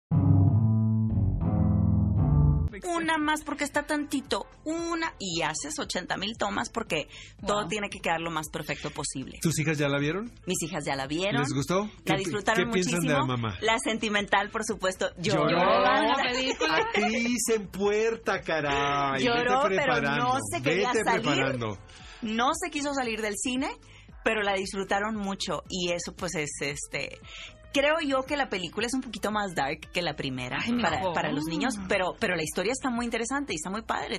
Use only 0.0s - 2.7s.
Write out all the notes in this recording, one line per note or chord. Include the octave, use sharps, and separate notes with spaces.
G2 C#3 E3
A2
F#1
E2 G#2
A#1 E2 D3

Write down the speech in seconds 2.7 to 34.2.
una más porque está tantito, una y haces 80 mil tomas porque todo tiene que quedar lo más perfecto posible. ¿Tus hijas ya la vieron? Mis hijas ya la vieron. ¿Les gustó? La disfrutaron ¿qué muchísimo. de la mamá? La sentimental, por supuesto. Lloró. Lloró. Actriz en puerta, caray. Lloró, pero no se quería salir. No se quiso salir del cine pero la disfrutaron mucho y eso pues es este creo yo que la película es un poquito más dark que la primera para, para, los niños, pero, pero la historia está muy interesante y está muy padre.